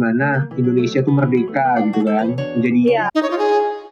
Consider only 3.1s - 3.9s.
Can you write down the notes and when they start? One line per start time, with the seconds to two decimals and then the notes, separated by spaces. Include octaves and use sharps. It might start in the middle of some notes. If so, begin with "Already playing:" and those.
3.15 D#4
3.23 C#5
3.31 F4
3.38 G#4